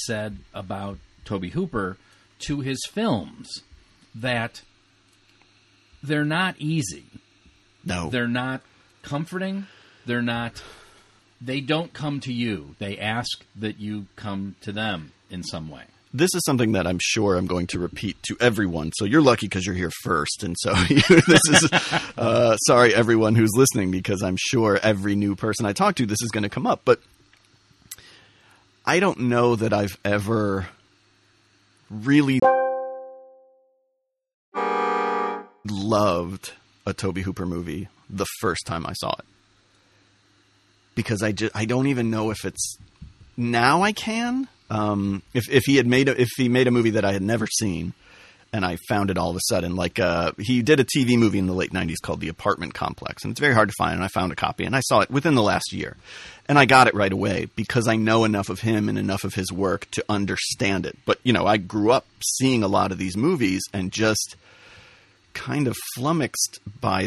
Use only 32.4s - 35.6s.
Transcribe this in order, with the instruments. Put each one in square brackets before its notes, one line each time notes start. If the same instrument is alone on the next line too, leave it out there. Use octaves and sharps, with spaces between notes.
[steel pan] C5 G5
[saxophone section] G3 A#3 B3 D4 G4 G#4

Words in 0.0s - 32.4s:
said about Tobe Hooper to his films that they're not easy. No. They're, not comforting. They're not. they don't come to you. They ask that you come to them in some way. This is something that I'm sure I'm going to repeat to everyone. So you're lucky because you're here first, and so this is uh, sorry everyone who's listening because I'm sure every new person I talk to this is going to come up. But I don't know that I've ever really